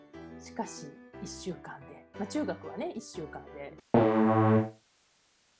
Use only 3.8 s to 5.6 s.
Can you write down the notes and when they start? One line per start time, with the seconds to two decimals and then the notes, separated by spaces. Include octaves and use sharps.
3.94 A#2
3.99 A2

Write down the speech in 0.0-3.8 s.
しかし 1週間で、まあ、中学はね1週間で。